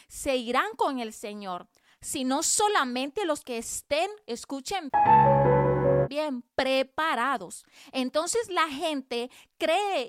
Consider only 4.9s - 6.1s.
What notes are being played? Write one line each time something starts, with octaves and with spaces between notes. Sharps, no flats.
G#5
C#2 A5
C#5
F#3 B4
B4
C#3 C#5